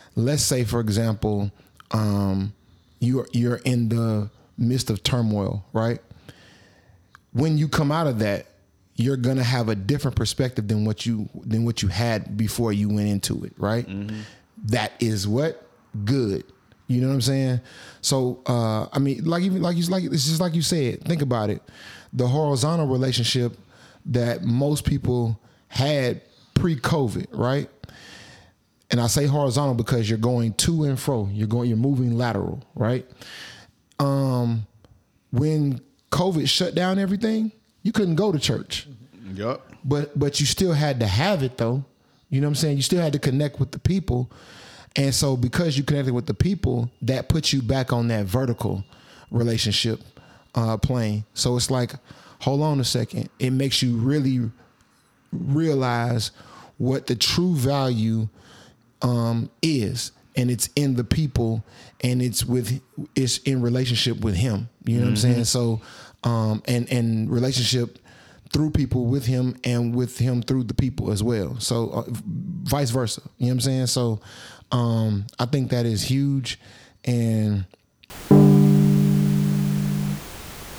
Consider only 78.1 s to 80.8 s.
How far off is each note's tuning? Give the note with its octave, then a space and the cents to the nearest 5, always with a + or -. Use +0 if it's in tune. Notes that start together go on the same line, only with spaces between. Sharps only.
D3 +5 G3 +30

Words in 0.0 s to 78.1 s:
let's say, for example, um, you're you're in the midst of turmoil, right? When you come out of that, you're gonna have a different perspective than what you than what you had before you went into it, right? That is what good. You know what I'm saying? So uh, I mean, like even like you like it's just like you said. Think about it. The horizontal relationship that most people had pre-COVID, right? And I say horizontal because you're going to and fro. You're going. You're moving lateral, right? Um, when COVID shut down everything, you couldn't go to church Yep. but but you still had to have it though. You know what I'm saying? You still had to connect with the people. And so because you connected with the people, that puts you back on that vertical relationship uh plane. So it's like, hold on a second. It makes you really realize what the true value um is and it's in the people and it's with it's in relationship with him you know what i'm saying so um and and relationship through people with him and with him through the people as well. So uh, vice versa. You know what i'm saying? So um i think that is huge. And